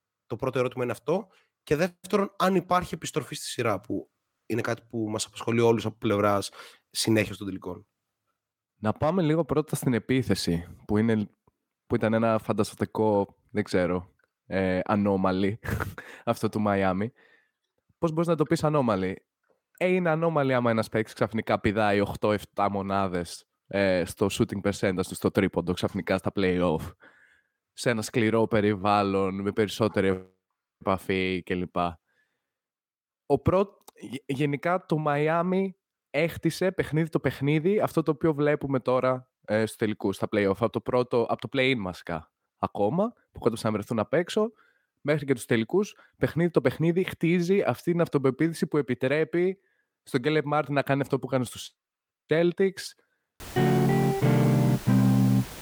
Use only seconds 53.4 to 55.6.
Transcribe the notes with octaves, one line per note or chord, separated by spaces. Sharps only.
C#3 F3 A3 F#4
G4
C3 D#3 G3 A#3 D4 A4
B2 G3 C4